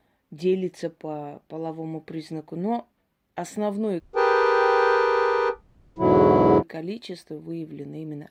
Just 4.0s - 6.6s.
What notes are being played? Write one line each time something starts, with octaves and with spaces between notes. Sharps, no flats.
G4 G#4 A#4 B4 G5 A5
E2 G#2 B2 D3 F#3 E4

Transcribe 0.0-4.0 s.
делится по половому признаку. Но основное